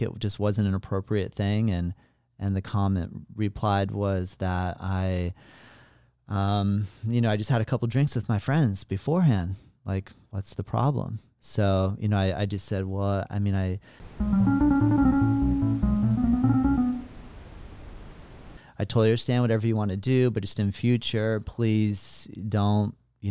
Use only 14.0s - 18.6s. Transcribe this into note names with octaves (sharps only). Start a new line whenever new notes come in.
B1 G#3
G3
A2
C#4
B1 D4
C#4
A2 D4
D4
C#4
B1 C4
C#4
A2
B1
A2
B1 G#3
A#2 A3
B3
B1 A#3
B3
A#2 C4
C#4
C4
B1 C#4
B3